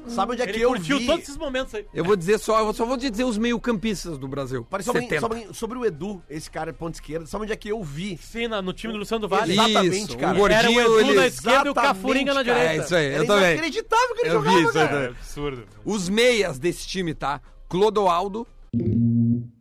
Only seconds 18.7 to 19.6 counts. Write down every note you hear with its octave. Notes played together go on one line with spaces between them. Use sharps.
A#2
F3
G#2
A#2